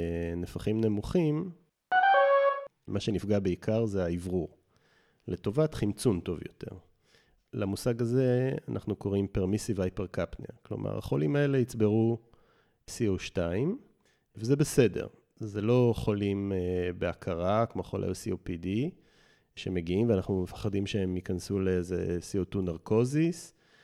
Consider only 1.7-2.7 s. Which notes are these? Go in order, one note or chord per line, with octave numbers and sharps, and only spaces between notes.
F#5
G5
C#5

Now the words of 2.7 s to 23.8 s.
מה שנפגע בעיקר זה האוורור, לטובת חמצון טוב יותר. למושג הזה אנחנו קוראים פרמיסיב הייפרקפניה, כלומר החולים האלה יצברו CO2, וזה בסדר. זה לא חולים uh, בהכרה, כמו חולי COPD, שמגיעים ואנחנו מפחדים שהם ייכנסו לאיזה CO2 נרקוזיס,